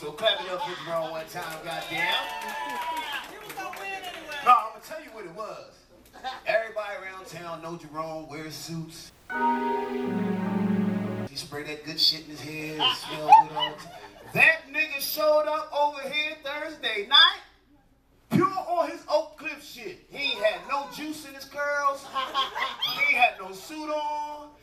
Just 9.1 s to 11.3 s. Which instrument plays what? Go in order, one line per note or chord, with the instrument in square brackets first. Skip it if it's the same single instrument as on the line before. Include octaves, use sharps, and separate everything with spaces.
[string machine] B3 G4 G#4 [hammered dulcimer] D#4 A#4 F#5
[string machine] A2 F#3 G#3
[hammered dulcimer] D4 G5